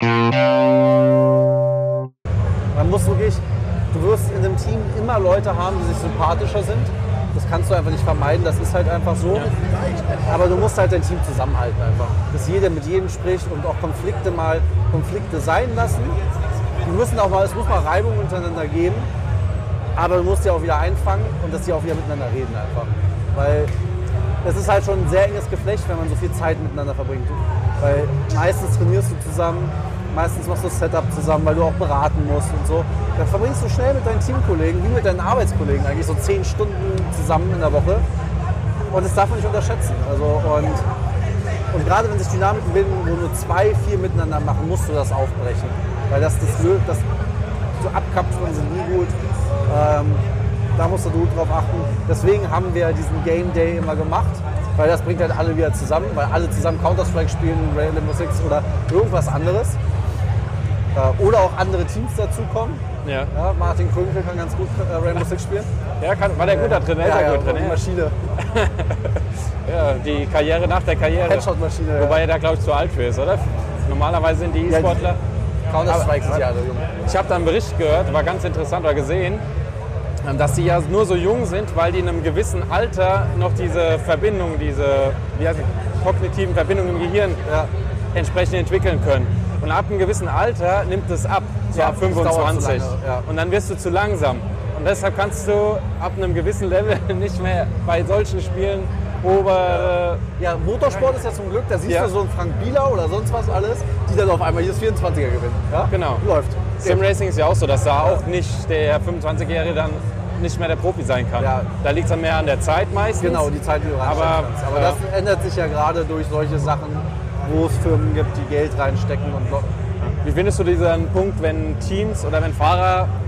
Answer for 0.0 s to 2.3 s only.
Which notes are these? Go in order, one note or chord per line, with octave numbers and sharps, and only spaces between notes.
A#2
C3 D5